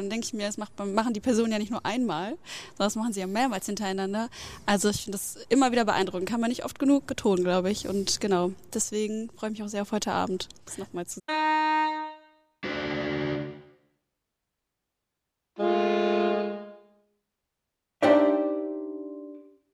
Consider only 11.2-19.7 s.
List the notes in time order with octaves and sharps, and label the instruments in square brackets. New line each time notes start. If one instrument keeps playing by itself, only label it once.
[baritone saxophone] D#4
[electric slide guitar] D4 F#4 C5
[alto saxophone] G#3 [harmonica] A3 F4
[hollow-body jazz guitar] D4 D#4 G4 C5 D5 E5